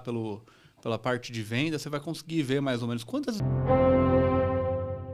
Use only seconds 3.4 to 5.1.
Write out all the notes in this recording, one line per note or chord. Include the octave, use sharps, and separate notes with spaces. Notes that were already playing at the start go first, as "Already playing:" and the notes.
Already playing: G1 F2 C3
C4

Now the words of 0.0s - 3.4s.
pelo pela parte de venda, você vai conseguir ver mais ou menos quantas